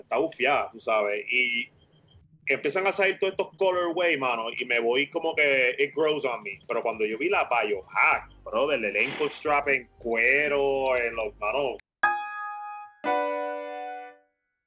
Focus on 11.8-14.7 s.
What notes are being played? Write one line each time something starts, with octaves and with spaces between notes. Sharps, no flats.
G#5 D#6 G#6
D4 B4 F#5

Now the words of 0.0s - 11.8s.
Está bufiada, tú sabes. Y empiezan a salir todos estos colorway, mano, y me voy como que it grows on me. Pero cuando yo vi la Biohack, bro, del elenco strap en cuero, en los, mano,